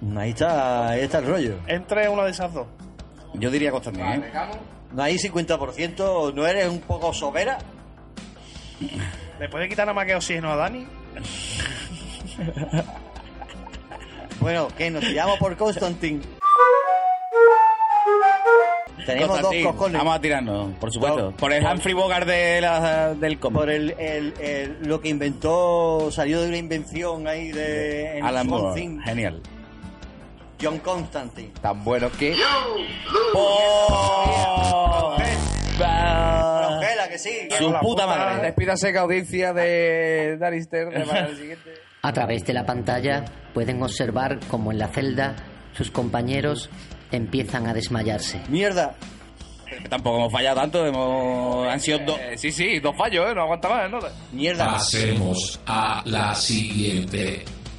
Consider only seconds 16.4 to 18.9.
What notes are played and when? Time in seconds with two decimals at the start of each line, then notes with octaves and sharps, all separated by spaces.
16.42 D6
16.58 B4
16.72 C#5
16.85 F#5
17.33 A#4
17.49 A5
17.89 G#5
18.06 G#4
18.21 G5
18.45 A#4
18.58 F5